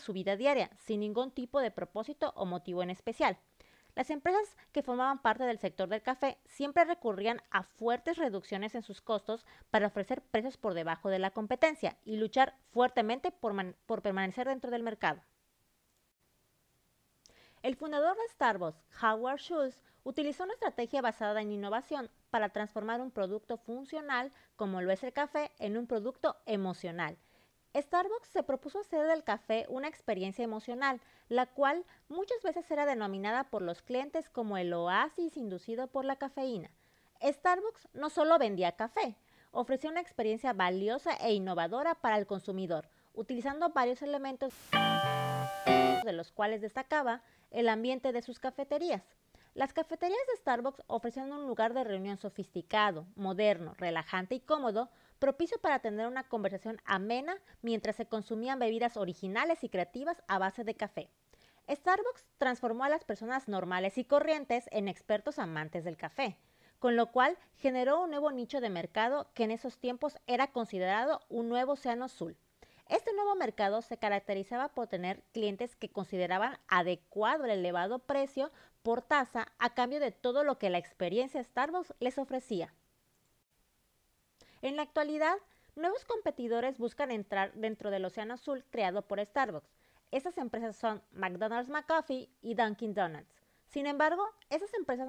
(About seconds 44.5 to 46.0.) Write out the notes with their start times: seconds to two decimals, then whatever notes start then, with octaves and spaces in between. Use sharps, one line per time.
44.73 E3 A3 D5 G5
45.03 C3 A4
45.67 C3 F#4 A#4 F#5 D6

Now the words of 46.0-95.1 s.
de los cuales destacaba el ambiente de sus cafeterías. Las cafeterías de Starbucks ofrecían un lugar de reunión sofisticado, moderno, relajante y cómodo, propicio para tener una conversación amena mientras se consumían bebidas originales y creativas a base de café. Starbucks transformó a las personas normales y corrientes en expertos amantes del café, con lo cual generó un nuevo nicho de mercado que en esos tiempos era considerado un nuevo océano azul. Este nuevo mercado se caracterizaba por tener clientes que consideraban adecuado el elevado precio por tasa a cambio de todo lo que la experiencia Starbucks les ofrecía. En la actualidad, nuevos competidores buscan entrar dentro del océano azul creado por Starbucks. Estas empresas son McDonald's McCoffee y Dunkin' Donuts. Sin embargo, esas empresas